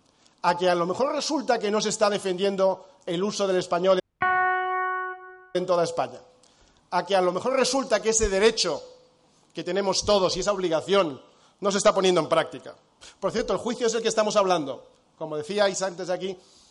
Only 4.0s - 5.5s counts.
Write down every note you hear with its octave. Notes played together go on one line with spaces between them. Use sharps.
F#4